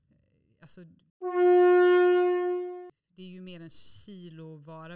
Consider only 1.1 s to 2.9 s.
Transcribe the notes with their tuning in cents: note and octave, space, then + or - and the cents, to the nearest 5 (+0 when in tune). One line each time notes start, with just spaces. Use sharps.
F4 +45